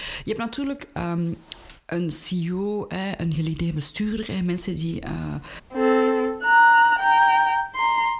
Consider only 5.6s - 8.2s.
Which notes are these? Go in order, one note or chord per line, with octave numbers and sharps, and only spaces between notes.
C4 A4
A#5 F#6
G5 A#5
A#5 C6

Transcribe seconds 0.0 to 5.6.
Je hebt natuurlijk um, een CEO, een geledeerd bestuurder, mensen die uh,